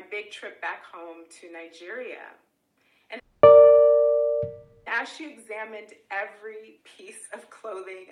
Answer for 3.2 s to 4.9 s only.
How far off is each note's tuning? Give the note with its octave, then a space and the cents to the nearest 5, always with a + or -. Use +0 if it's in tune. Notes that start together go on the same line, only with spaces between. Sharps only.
A#4 -20 D5 +0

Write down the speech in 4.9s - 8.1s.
as she examined every piece of clothing